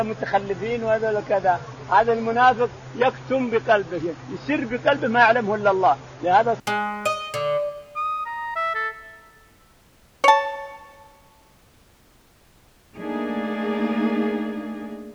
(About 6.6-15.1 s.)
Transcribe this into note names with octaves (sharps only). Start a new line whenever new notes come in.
G#3
D#5
D3
D#6
A#5
E5
A4
C#5 A5
A3 A#3 D4 D#4 G#4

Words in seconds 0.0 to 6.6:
متخلفين وهذول كذا. هذا المنافق يكتم بقلبه يسر بقلبه ما يعلمه إلا الله. لهذا